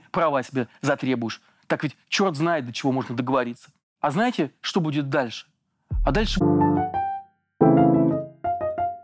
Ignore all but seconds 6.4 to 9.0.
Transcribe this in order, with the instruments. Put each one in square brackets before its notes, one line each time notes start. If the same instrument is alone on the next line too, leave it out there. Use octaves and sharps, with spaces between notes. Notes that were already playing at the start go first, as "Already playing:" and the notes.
Already playing: [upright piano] G2 D3 F3
A5
F#5
G5
C#3 E3 A3 C4 E4 G5
F5
E5
D#5
F5
D#5
F5